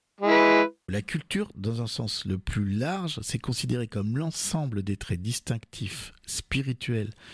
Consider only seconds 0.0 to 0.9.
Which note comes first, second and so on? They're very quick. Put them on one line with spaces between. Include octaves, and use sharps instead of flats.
G#3 E4 B4